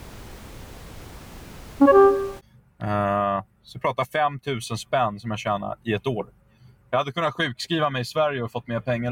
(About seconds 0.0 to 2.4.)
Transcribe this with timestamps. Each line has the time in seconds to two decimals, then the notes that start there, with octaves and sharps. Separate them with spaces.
1.81 C#4
1.87 C#5
1.92 G4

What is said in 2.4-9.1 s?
Uh, så jag pratar 5000 spänn som jag tjänade i ett år. Jag hade kunnat sjukskriva mig i Sverige och fått mer pengar.